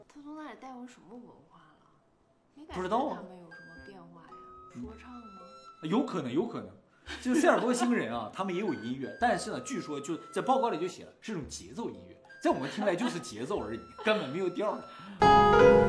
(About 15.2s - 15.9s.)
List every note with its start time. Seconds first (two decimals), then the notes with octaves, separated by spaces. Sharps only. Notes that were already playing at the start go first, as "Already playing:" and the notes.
15.22 F#2 C#3 G#3 G#4
15.53 A#4
15.59 F#2 C#3 G#3 B4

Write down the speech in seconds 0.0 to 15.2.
他从那里带回什么文化了？没感不知道啊他们有什么变化呀？说唱吗？有可能，有可能，就是塞尔波星人啊，他们也有音乐，但是呢，据说就在报告里就写了是种节奏音乐，在我们听来就是节奏而已，根本没有调儿。